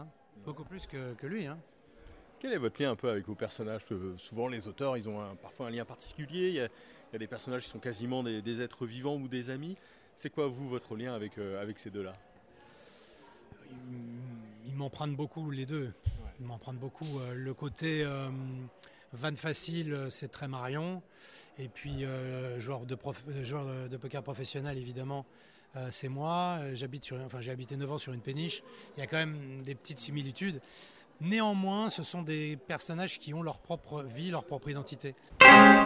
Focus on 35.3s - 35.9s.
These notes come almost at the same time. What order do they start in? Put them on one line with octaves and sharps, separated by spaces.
C5 G4 C#4 G#3